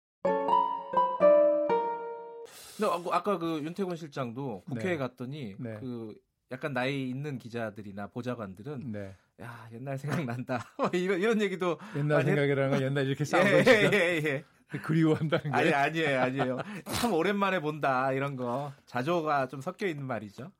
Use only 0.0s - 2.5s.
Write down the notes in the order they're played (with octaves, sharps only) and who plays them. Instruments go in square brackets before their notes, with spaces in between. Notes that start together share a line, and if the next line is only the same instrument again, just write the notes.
[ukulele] C#4 A4 C#5
A#5 B5
C5 B5
D#4 D5 E5
A#4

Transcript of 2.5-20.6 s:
근데 아까 그 윤태곤 실장도 국회에 네. 갔더니 네. 그 약간 나이 있는 기자들이나 보좌관들은 네. 야 옛날 생각난다 이런 이런 얘기도 옛날 생각이라는 건 옛날 이렇게 싸운 예, 거죠. 예, 예. 그리워한다는 게 아니 아니에요 아니에요 참 오랜만에 본다 이런 거 자조가 좀 섞여 있는 말이죠.